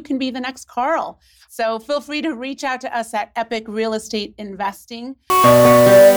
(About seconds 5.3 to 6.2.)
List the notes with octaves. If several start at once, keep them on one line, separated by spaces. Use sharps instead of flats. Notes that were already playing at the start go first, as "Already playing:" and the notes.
Already playing: F#4
B2 D5
B3
G3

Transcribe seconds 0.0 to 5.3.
can be the next Carl. So, feel free to reach out to us at Epic Real Estate Investing